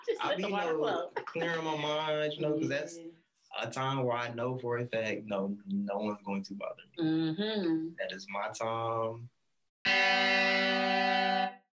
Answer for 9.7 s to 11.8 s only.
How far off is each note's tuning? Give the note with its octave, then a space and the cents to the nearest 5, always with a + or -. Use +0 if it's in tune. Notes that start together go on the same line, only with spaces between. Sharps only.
G3 -35 B3 +0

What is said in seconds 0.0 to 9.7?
I be you know, clearing my mind, you know, because that's a time where I know for a fact, no, no one's going to bother me. Mhm. That is my time.